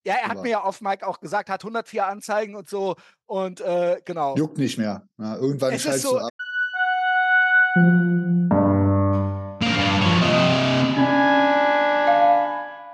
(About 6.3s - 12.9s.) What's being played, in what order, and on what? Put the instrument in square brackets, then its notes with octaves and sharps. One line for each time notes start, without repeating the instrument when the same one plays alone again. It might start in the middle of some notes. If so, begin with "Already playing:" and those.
[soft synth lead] F#6
[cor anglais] F#5
[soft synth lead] F3
[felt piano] G2
[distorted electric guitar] F3 A#3
G2
F3 C#5
C3 D#5
[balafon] C#4 [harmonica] D4 G#5 B5
[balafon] F5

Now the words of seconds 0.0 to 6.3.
Ja, er hat drüber. mir ja auf Mike auch gesagt, hat 104 Anzeigen und so und äh, genau. Juckt nicht mehr. Ja, irgendwann es ist so, ab.